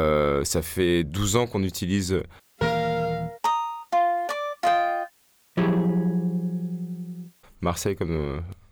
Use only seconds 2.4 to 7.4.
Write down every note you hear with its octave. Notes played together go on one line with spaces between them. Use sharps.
D#1 E3 A#3 A#4 F5
A#5 D#6
F4
D5 D6
F4 D#5 G5
F3 F#3 E4 G4 G#4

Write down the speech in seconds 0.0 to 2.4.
ça fait 12 ans qu'on utilise